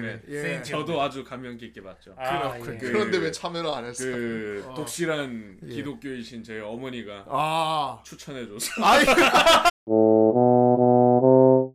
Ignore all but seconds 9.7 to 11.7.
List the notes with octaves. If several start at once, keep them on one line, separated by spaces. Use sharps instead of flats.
A2
B2
B2
C3